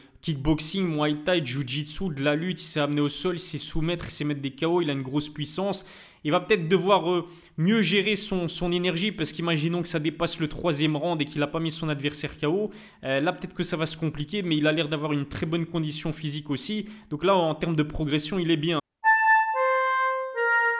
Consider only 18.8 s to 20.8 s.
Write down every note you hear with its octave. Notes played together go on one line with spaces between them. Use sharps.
A5
C5
A#4